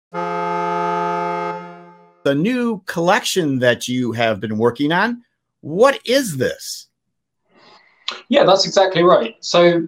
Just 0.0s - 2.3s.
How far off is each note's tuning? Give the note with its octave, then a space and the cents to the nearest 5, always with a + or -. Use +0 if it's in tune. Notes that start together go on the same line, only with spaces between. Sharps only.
F3 +0 G#4 +35